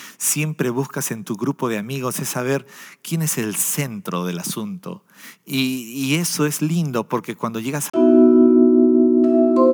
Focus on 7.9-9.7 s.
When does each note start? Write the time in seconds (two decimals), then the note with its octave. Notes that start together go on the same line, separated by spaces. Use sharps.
7.93 B3 D#4 E4 F#4 E5
9.24 E4 E5
9.56 C5 C6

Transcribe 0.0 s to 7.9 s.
siempre buscas en tu grupo de amigos es saber quién es el centro del asunto. Y, eso es lindo porque cuando llegas